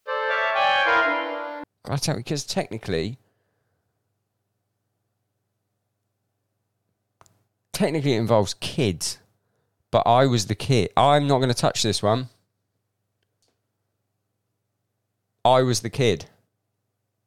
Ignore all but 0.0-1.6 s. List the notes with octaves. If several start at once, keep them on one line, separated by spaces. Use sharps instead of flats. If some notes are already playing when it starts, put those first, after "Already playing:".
A4 C5 D5
C#5 E5 A5 D6 F6
C#5 D5 G5 G#5
E4 A#4 B4 F5 C6
D4